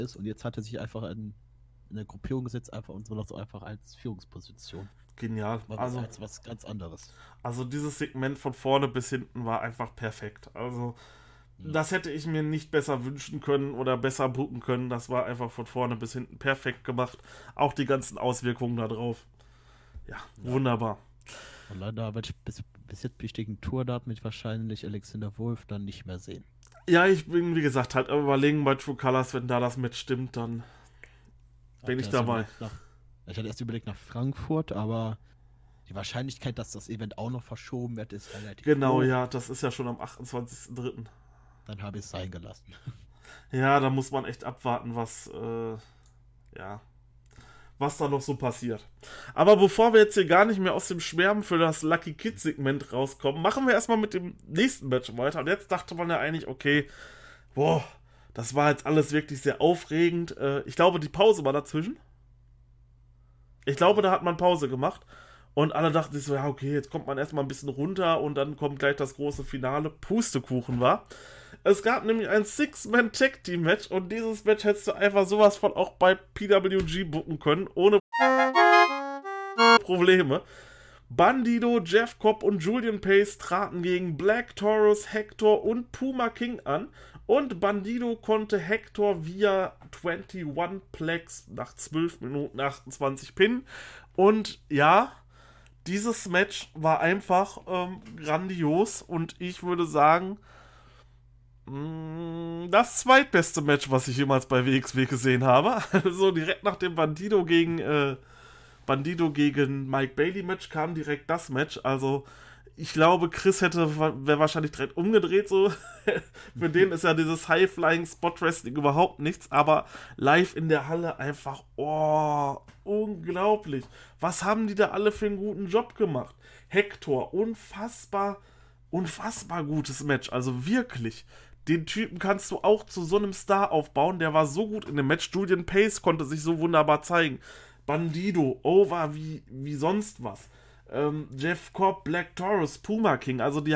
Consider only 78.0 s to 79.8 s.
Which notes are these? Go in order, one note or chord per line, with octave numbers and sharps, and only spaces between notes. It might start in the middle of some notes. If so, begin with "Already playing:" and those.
A#5
C4 F5 G#5
F5 G#5
F4 G#4 A#5 C#6
C6 D#6
C#4
G4
A#3 C#6 F6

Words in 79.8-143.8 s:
Probleme. Bandido, Jeff Cobb und Julian Pace traten gegen Black Taurus, Hector und Puma King an und Bandido konnte Hector via 21 Plex nach 12 Minuten 28 pinnen und ja, dieses Match war einfach ähm, grandios und ich würde sagen, mh, mm, das zweitbeste Match, was ich jemals bei WXW gesehen habe. Also direkt nach dem Bandido gegen äh, Bandido gegen Mike Bailey Match kam direkt das Match. Also ich glaube, Chris hätte wäre wahrscheinlich direkt umgedreht so. Für den ist ja dieses High Flying Spot Wrestling überhaupt nichts, aber live in der Halle einfach oh, unglaublich. Was haben die da alle für einen guten Job gemacht? Hector, unfassbar unfassbar gutes Match, also wirklich. Den Typen kannst du auch zu so einem Star aufbauen, der war so gut in dem Match. Julian Pace konnte sich so wunderbar zeigen. Bandido, over wie, wie sonst was ähm, Jeff Cobb, Black Taurus, Puma King. Also die